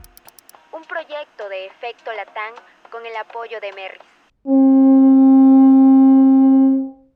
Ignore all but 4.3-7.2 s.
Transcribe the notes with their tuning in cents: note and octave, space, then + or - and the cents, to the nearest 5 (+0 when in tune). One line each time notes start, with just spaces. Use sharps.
C4 +35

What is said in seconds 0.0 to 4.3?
Un proyecto de efecto Latán con el apoyo de Merris,